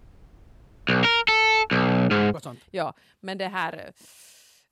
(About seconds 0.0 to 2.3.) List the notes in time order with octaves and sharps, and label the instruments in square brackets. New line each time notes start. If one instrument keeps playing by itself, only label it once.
[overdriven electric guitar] B1
A#4
A4
B1
G#2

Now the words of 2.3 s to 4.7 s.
Något sånt. Ja, men det här